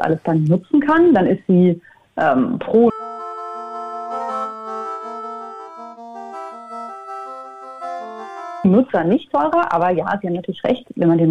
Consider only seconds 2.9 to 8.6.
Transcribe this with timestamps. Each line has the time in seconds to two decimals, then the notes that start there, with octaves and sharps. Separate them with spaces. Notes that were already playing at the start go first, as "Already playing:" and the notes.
Already playing: A4
2.99 A#3
3.18 F4
3.36 F4
3.54 A#3
3.73 F4
3.91 A#3
4.10 C4 A4
4.19 A#4
4.28 A3 A4
4.48 A3
4.66 G4
4.85 E4
5.03 A#3
5.22 A#3
5.40 G4
5.59 E4
5.77 A#3
5.96 A#3
6.14 G4
6.32 E4 E5
6.51 A#3
6.70 A#3
6.88 G4
7.07 G4
7.26 C4
7.44 G4
7.62 C4
7.81 C4 F4 F5
8.00 A3
8.18 G4
8.36 E4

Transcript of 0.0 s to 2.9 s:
alles dann nutzen kann, dann ist sie ähm, pro